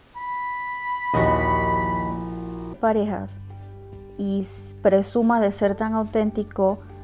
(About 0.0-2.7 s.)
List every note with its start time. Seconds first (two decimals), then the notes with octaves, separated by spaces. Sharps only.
0.16 B5
1.14 A#1 D#2 E4 F#4 D#5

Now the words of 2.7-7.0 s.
parejas y presuma de ser tan auténtico